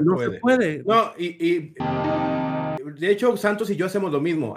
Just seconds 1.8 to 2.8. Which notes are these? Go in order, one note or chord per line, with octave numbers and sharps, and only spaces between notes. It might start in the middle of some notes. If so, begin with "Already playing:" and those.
Already playing: F2 C3 D#3 A#3 G4
D#4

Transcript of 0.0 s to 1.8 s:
No no puede. se puede. No, y, y,